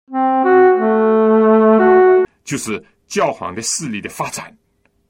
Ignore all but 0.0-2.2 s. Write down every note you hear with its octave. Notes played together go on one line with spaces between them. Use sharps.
C4
F#4
A3
F#4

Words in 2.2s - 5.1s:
就是教皇的势力的发展，